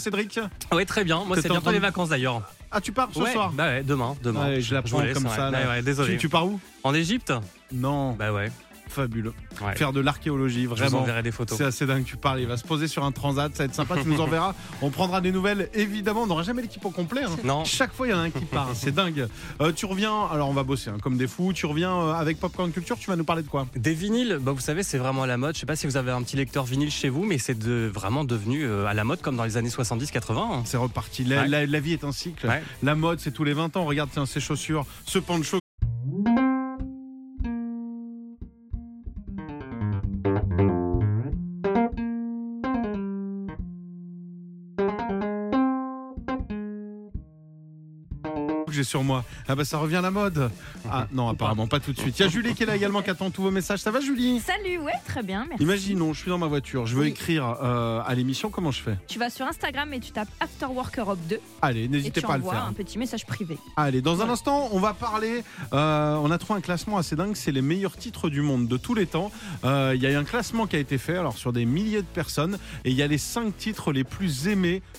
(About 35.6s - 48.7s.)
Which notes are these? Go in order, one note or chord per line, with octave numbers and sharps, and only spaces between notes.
A#2
G#3
A#3
C4
C4
C4
A#3
A#3
A#3
A#3
G#3
G3
D#3
D3
C3
A#2
G#2
G2
G2
F2
G2
G#2
G2
F2
G2
F2
A#2
G#2
D#3
F3
G3
A#3
C4
A#3
C4
A#3
G#3
G3
D#3
F3
G3
G#3
A#3
G3
G#3
C4
A#3
C4
A#3
G#3
D#3
D3
D#3
D3
D#3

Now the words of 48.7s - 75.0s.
que j'ai sur moi. Ah bah ça revient à la mode. Ah non, apparemment pas tout de suite. Il y a Julie qui est là également qui attend tous vos messages. Ça va, Julie? Salut, ouais, très bien, merci. Imaginons, je suis dans ma voiture, je veux Oui. écrire euh, à l'émission, comment je fais? Tu vas sur Instagram et tu tapes After Work Europe 2 Allez, n'hésitez pas à le faire. un petit message privé. Allez, dans un Ouais. instant, on va parler. euh, on a trouvé un classement assez dingue. C'est les meilleurs titres du monde de tous les temps. Euh, Il y a eu un classement qui a été fait, alors sur des milliers de personnes, et il y a les cinq titres les plus aimés.